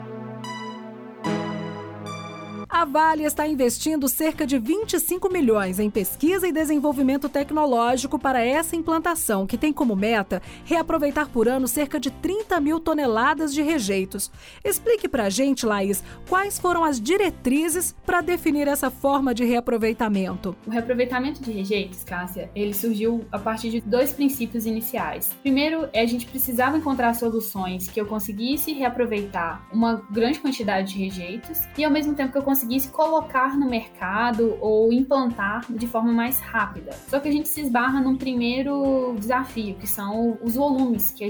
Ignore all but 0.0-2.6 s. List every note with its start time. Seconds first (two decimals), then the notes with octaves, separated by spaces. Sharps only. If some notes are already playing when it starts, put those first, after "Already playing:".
Already playing: B2 A3
0.44 B5
1.24 G#2 E3 G#3 B5
2.06 D6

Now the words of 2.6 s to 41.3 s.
A Vale está investindo cerca de 25 milhões em pesquisa e desenvolvimento tecnológico para essa implantação, que tem como meta reaproveitar por ano cerca de 30 mil toneladas de rejeitos. Explique para a gente, Laís, quais foram as diretrizes para definir essa forma de reaproveitamento. O reaproveitamento de rejeitos, Cássia, ele surgiu a partir de dois princípios iniciais. Primeiro, a gente precisava encontrar soluções que eu conseguisse reaproveitar uma grande quantidade de rejeitos e ao mesmo tempo que eu conseguisse colocar no mercado ou implantar de forma mais rápida. Só que a gente se esbarra num primeiro desafio, que são os volumes que a